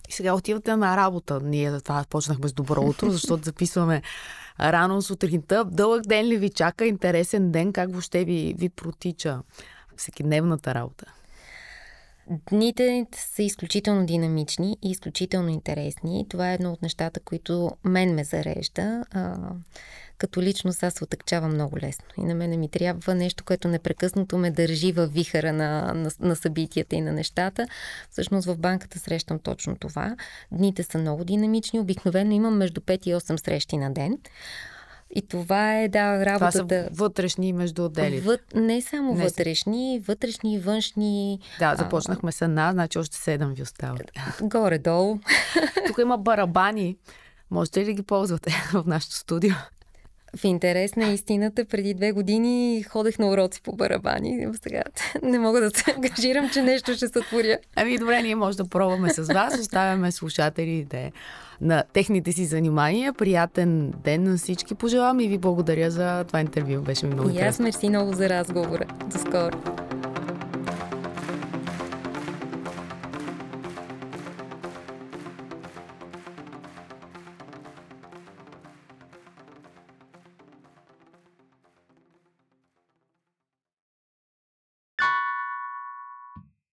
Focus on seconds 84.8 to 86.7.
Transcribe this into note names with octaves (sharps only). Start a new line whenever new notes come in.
B5 C#6 F#6 A6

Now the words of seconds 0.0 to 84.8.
И сега отивате на работа. Ние за това почнахме с добро утро, защото записваме рано сутринта. Дълъг ден ли ви чака? Интересен ден? Как въобще ви, ви протича всекидневната работа? Дните са изключително динамични и изключително интересни. Това е едно от нещата, които мен ме зарежда. А, като личност аз се отъкчавам много лесно. И на мене ми трябва нещо, което непрекъснато ме държи във вихара на, на, на събитията и на нещата. Всъщност в банката срещам точно това. Дните са много динамични. Обикновено имам между 5 и 8 срещи на ден. И това е, да, работата. Това са вътрешни между отдели. Вът... Не само не вътрешни, вътрешни и външни. Да, започнахме с една, значи още седем ви остават. Горе-долу. Тук има барабани. Можете ли да ги ползвате в нашото студио? В интерес на истината, преди две години ходех на уроци по барабани. Сега не мога да се ангажирам, че нещо ще сътворя. Ами добре, ние може да пробваме с вас. Оставяме слушателите на техните си занимания. Приятен ден на всички пожелавам и ви благодаря за това интервю. Беше ми много интересно. И аз мерси много за разговора. До скоро.